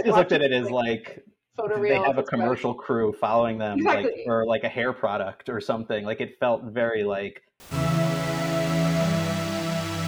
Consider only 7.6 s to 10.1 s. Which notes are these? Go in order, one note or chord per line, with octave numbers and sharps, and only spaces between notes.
E2 C#3 E3 E5
G2 E3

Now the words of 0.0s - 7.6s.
I just looked at it as like reel. they have a commercial crew following them, Exactly. like or like a hair product or something. Like it felt very like